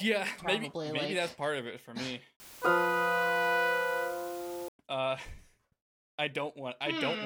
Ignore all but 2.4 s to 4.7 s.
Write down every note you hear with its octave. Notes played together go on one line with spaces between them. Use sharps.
F3 B4 F5 D#6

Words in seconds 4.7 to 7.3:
Uh I don't want I don't Hmm.